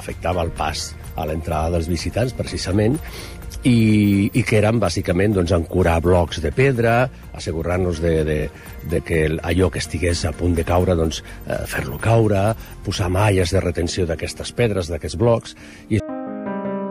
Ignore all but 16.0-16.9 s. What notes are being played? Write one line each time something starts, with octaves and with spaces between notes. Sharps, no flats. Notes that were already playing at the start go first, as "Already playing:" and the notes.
Already playing: D#4
C4
G#3
G3
G3